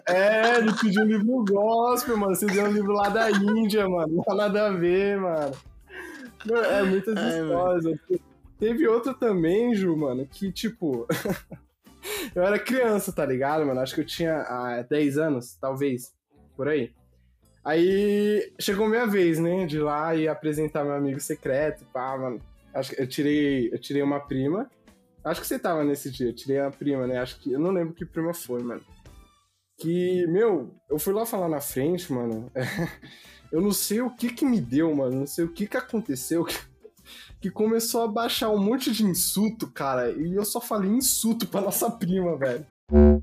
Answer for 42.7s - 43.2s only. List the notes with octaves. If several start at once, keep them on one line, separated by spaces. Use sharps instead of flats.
D2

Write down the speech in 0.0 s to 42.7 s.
É, ele pediu um livro gospel, mano. Você deu um livro lá da Índia, mano. Não tem nada a ver, mano. Mano, É muitas Ai, histórias. aqui. Teve outra também, Ju, mano, que tipo. eu era criança, tá ligado, mano? Acho que eu tinha ah, 10 anos, talvez. Por aí. Aí chegou minha vez, né? De ir lá e apresentar meu amigo secreto, pá, mano. Acho que eu tirei, eu tirei uma prima. Acho que você tava nesse dia, eu tirei a prima, né? Acho que. Eu não lembro que prima foi, mano. Que, meu, eu fui lá falar na frente, mano. eu não sei o que que me deu, mano. Não sei o que que aconteceu. Que, que começou a baixar um monte de insulto, cara. E eu só falei insulto pra nossa prima, velho.